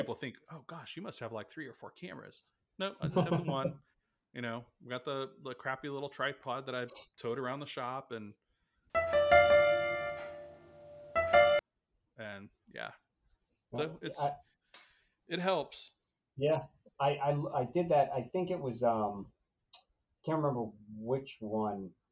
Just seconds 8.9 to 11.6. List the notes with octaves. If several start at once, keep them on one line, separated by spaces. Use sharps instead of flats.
E5
D5
D5 F5
D5
E5
D5 F5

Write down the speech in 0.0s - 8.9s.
people think, oh gosh, you must have like three or four cameras. No, I just have one. You know, we got the the crappy little tripod that I towed around the shop, and